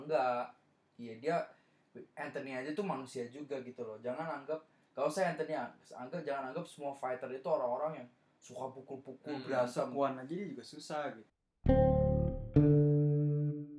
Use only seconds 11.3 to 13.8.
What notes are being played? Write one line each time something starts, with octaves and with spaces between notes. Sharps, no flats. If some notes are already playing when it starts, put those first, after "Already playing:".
D1 C4
D3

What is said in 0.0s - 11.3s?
Enggak iya dia Anthony aja tuh manusia juga gitu loh jangan anggap gak usah Anthony anggap jangan anggap semua fighter itu orang-orang yang suka pukul-pukul Hmm, Masuk one aja dia juga susah gitu.